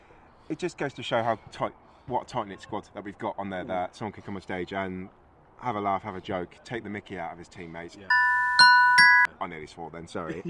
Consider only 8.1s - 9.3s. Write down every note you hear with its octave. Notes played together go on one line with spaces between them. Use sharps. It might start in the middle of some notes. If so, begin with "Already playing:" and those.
Already playing: B5 F#6 A6
B5 F#6
G#6 B6